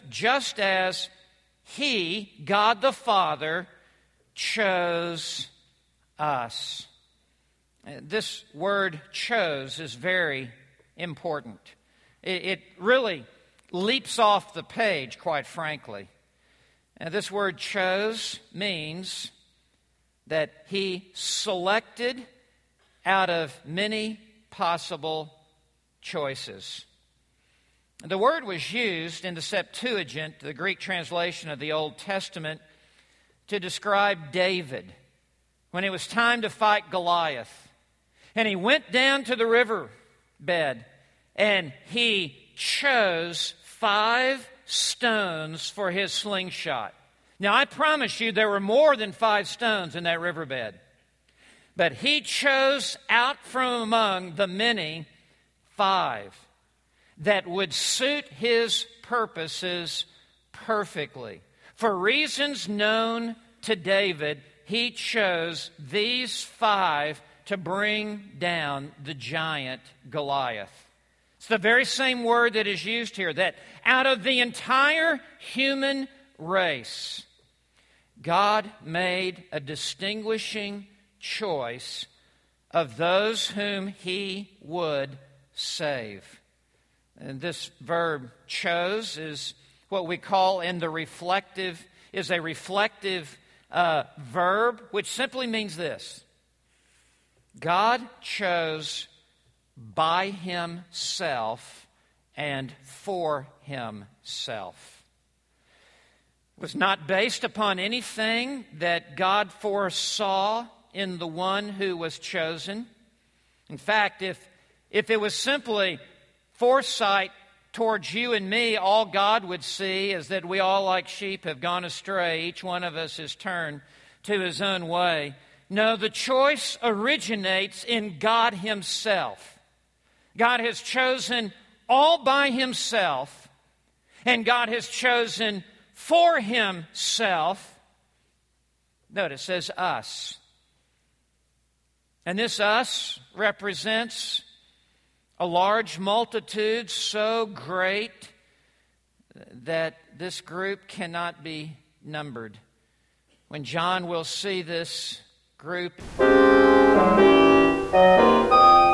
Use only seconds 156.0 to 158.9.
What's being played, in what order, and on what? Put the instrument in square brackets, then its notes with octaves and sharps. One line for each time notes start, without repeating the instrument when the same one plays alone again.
[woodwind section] F3 G#3 C4 C#4 G4
E2 D3 F#3 G#3
A#2 E3 C#4 G4
F#3 D#5
C3 D#3 A#3 D#4 F4 B4
F2 G5 D#6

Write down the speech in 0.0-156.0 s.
just as He, God the Father, chose us. This word chose is very important. It, really leaps off the page, quite frankly. Now, this word chose means that he selected out of many possible choices. The word was used in the Septuagint, the Greek translation of the Old Testament, to describe David when it was time to fight Goliath. And he went down to the river bed and he chose five stones for his slingshot. Now, I promise you there were more than five stones in that riverbed. But he chose out from among the many five that would suit his purposes perfectly. For reasons known to David, he chose these five to bring down the giant Goliath. It's the very same word that is used here that out of the entire human race, God made a distinguishing choice of those whom he would save. And this verb chose is what we call in the reflective, is a reflective uh, verb, which simply means this God chose by himself and for himself. was not based upon anything that God foresaw in the one who was chosen. In fact, if, if it was simply foresight towards you and me, all God would see is that we all, like sheep, have gone astray. Each one of us has turned to his own way. No, the choice originates in God Himself. God has chosen all by Himself, and God has chosen for Himself. Notice, as us. And this us represents a large multitude so great that this group cannot be numbered. When John will see this group